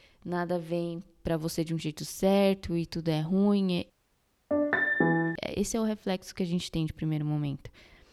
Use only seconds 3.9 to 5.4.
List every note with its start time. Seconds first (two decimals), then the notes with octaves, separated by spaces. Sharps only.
4.51 D4
4.73 A6
5.00 E3